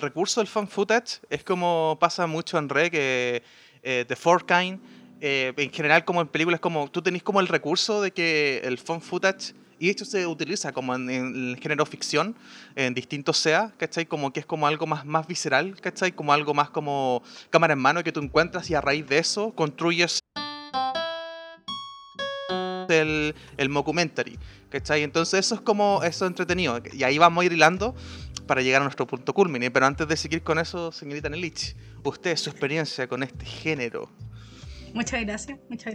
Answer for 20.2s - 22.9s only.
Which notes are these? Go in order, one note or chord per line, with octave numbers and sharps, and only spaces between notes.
D4
C4
E4
C#6
C#5
F#3